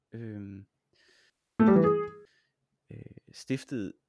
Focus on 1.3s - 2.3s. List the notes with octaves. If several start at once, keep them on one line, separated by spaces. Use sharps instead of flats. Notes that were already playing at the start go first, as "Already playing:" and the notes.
A3
G3
E3
G#4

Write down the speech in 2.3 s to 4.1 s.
øh, stiftede